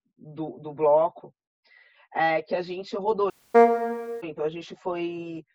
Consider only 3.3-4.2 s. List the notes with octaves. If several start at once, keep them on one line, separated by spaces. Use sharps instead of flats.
A#3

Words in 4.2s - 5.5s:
Então a gente foi.